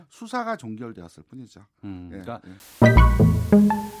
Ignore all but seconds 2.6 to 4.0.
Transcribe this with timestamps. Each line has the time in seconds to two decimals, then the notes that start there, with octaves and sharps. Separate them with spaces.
2.82 A#2 G3 D#5 G6 B6
2.96 A#1 B5 C#6 F#6
3.20 E2 A2
3.52 G#3
3.70 A5